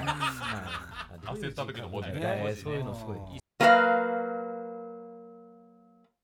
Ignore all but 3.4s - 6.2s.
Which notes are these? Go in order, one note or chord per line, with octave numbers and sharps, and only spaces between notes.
F#3 A#3 C#4 G4 B4 F5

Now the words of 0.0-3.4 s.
はい。焦った時の文字ね。ねそういうのすごい。